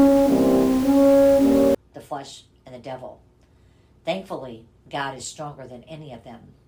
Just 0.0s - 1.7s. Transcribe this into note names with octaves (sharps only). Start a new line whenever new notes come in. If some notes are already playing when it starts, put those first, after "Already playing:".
Already playing: C#4
C3 E3 G3 A#3 C4
C#4
G2 G3 A#3 C#4